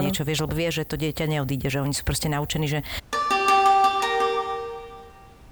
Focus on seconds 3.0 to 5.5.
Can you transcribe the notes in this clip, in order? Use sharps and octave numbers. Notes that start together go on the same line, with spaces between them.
D5
G4
G4
G4
G4
A#4
G4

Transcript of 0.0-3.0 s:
niečo, vieš, lebo vie, že to dieťa neodíde, že oni sú proste naučení, že